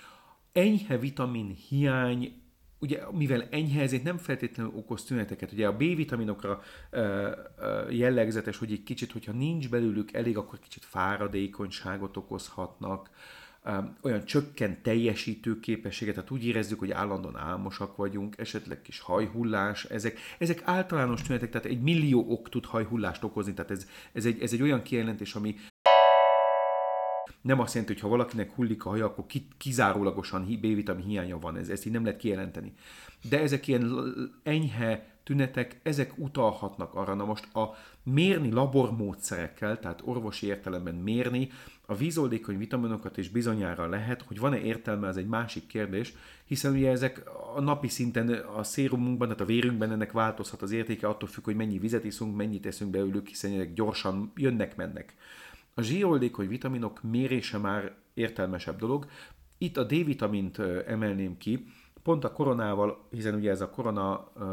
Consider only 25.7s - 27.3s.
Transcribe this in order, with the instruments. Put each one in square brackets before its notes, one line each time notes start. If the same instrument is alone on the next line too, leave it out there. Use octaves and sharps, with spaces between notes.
[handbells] C#5 D5 E5 F#5 A5 B5